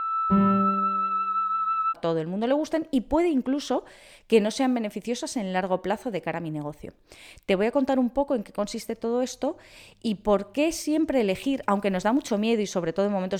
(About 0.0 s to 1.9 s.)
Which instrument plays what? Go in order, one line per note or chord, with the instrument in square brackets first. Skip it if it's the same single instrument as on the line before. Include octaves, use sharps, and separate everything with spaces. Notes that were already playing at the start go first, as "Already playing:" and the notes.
Already playing: [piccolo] E6
[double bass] G3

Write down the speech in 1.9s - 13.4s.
todo el mundo le gusten y puede incluso que no sean beneficiosas en largo plazo de cara a mi negocio. Te voy a contar un poco en qué consiste todo esto y por qué siempre elegir, aunque nos da mucho miedo y sobre todo en momentos